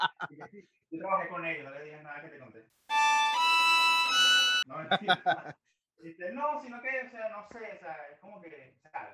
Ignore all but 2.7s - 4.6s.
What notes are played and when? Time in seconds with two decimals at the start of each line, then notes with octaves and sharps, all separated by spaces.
2.91 A5 D6
3.37 B5 E6
4.08 E6 F#6